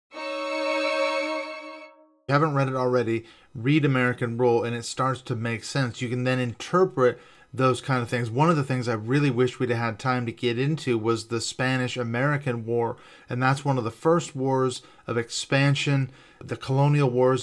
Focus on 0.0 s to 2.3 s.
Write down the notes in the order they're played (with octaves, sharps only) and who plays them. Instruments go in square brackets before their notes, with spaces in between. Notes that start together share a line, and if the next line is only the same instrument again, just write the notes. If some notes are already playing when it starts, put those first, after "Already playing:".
[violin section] D#4 C#5 C#6 E6 C#7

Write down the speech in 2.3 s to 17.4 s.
haven't read it already, read American Rule, and it starts to make sense. You can then interpret those kind of things. One of the things I really wish we'd had time to get into was the Spanish American War, and that's one of the first wars of expansion, the colonial wars